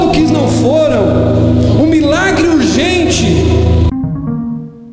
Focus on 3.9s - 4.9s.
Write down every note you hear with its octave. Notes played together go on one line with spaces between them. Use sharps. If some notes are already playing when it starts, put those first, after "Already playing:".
C4
D#3
C#4
A#3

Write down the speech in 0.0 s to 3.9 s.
do que não foram, o milagre urgente,